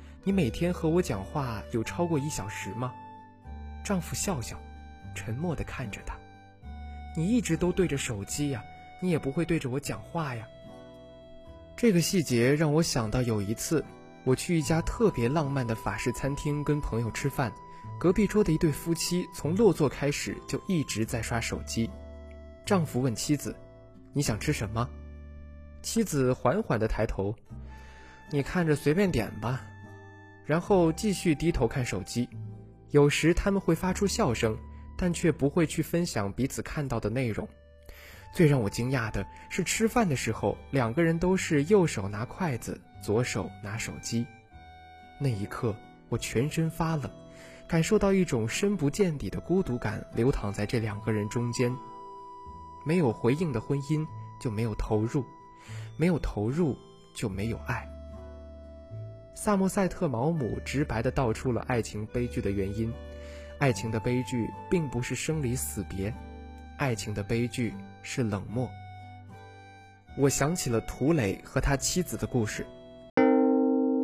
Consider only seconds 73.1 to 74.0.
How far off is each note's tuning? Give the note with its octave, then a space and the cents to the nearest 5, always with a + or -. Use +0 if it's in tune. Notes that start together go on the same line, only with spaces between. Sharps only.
C4 +0 D#4 +0 A#4 -30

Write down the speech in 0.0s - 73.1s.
：“你每天和我讲话有超过一小时吗？”丈夫笑笑，沉默地看着她：“你一直都对着手机呀，你也不会对着我讲话呀。”这个细节让我想到有一次，我去一家特别浪漫的法式餐厅跟朋友吃饭。隔壁桌的一对夫妻从落座开始就一直在刷手机。丈夫问妻子：“你想吃什么？”妻子缓缓地抬头：“你看着随便点吧。”然后继续低头看手机。有时他们会发出笑声，但却不会去分享彼此看到的内容。最让我惊讶的是，吃饭的时候两个人都是右手拿筷子，左手拿手机。那一刻，我全身发冷。感受到一种深不见底的孤独感流淌在这两个人中间。没有回应的婚姻就没有投入，没有投入就没有爱。萨默塞特·毛姆直白地道出了爱情悲剧的原因：爱情的悲剧并不是生离死别，爱情的悲剧是冷漠。我想起了涂磊和他妻子的故事。